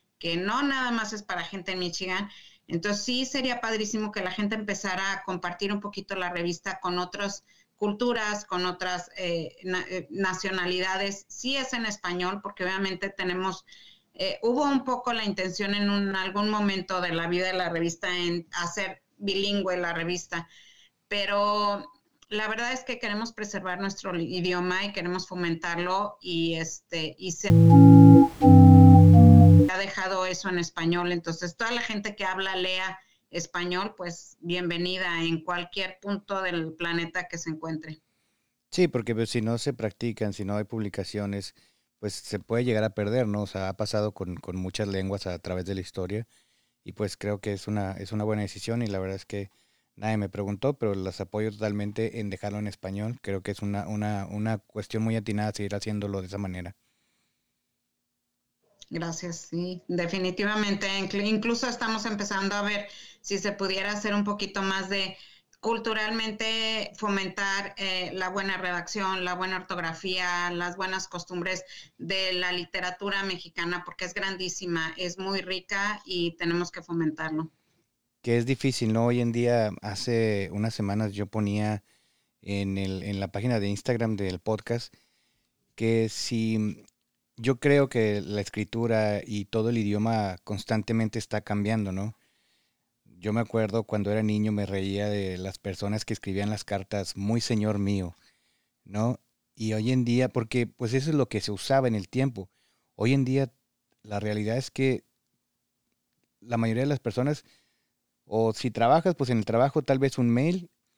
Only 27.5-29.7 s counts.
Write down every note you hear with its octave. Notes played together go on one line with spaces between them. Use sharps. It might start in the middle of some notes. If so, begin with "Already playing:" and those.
Already playing: A2 E3
C#4
G2 E3 C4
A#3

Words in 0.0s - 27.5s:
que no nada más es para gente en Michigan. Entonces sí sería padrísimo que la gente empezara a compartir un poquito la revista con otras culturas, con otras eh, eh, nacionalidades. Sí es en español, porque obviamente tenemos, eh, hubo un poco la intención en un, algún momento de la vida de la revista en hacer bilingüe la revista, pero la verdad es que queremos preservar nuestro idioma y queremos fomentarlo y este y se